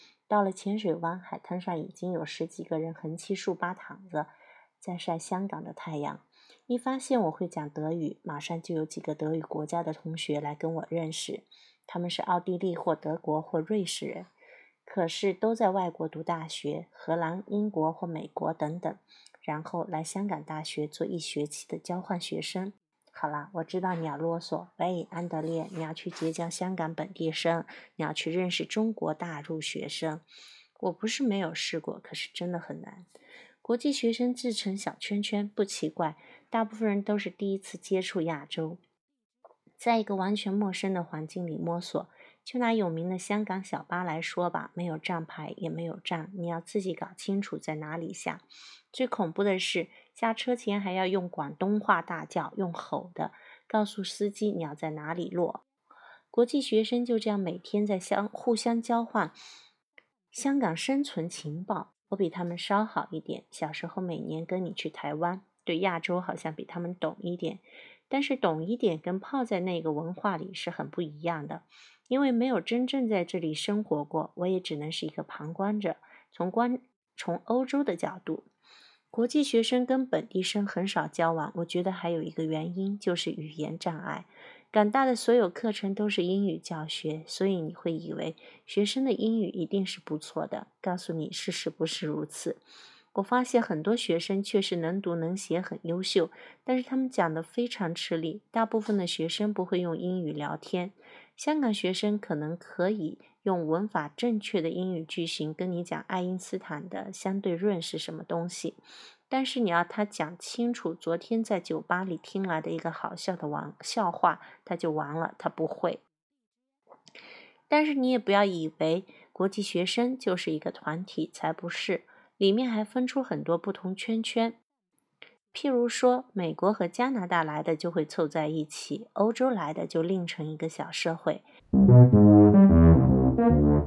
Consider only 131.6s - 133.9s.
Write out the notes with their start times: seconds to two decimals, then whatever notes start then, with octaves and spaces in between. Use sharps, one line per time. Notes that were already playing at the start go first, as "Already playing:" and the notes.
131.73 C2
131.88 B2
132.13 G#2
132.54 G3
132.69 E2
132.95 C2
133.09 C2
133.38 A#3
133.50 D2